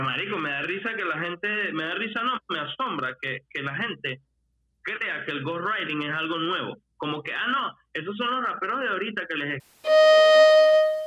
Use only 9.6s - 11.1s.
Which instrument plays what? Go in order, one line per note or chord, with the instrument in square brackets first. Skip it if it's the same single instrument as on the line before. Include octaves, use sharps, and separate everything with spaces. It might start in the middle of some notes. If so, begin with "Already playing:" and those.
[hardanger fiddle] D#5